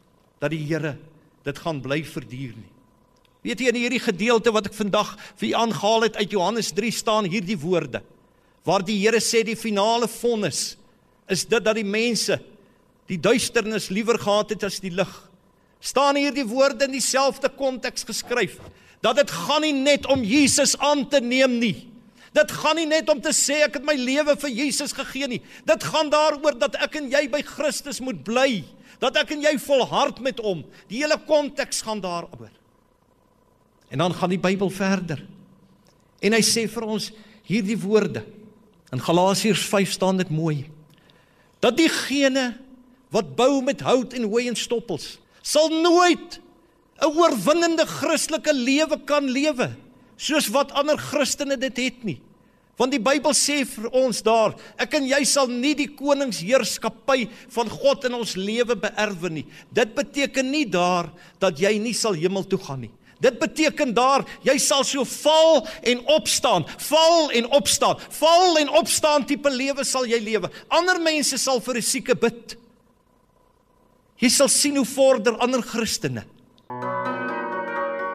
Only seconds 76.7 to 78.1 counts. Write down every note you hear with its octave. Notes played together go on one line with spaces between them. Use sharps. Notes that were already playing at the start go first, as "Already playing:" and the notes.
Already playing: B2
F#3 B3
A#2 B3
A#2 D#4
F#3 F#4
A#4
F#3 G#4
F#4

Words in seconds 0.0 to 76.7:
dat die Here dit gaan bly verduur nie. Weet jy in hierdie gedeelte wat ek vandag vir u aangehaal het uit Johannes 3 staan hierdie woorde waar die Here sê die finale vonnis is dit dat die mense die duisternis liewer gehad het as die lig. Staan hier die woorde in dieselfde konteks geskryf dat dit gaan nie net om Jesus aan te neem nie. Dit gaan nie net om te sê ek het my lewe vir Jesus gegee nie. Dit gaan daaroor dat ek en jy by Christus moet bly, dat ek en jy volhard met hom. Die hele konteks gaan daaroor. En dan gaan die Bybel verder. En hy sê vir ons hierdie woorde. In Galasiërs 5 staan dit mooi. Dat diegene wat bou met hout en hooi en stoppels sal nooit 'n oorwinnende Christelike lewe kan lewe soos wat ander Christene dit het nie. Want die Bybel sê vir ons daar, ek en jy sal nie die koningsheerskappy van God in ons lewe beerwe nie. Dit beteken nie daar dat jy nie sal hemel toe gaan nie. Dit beteken daar jy sal so val en opstaan, val en opstaan, val en opstaan tipe lewe sal jy lewe. Ander mense sal vir 'n sieke bid. Jy sal sien hoe vorder ander Christene.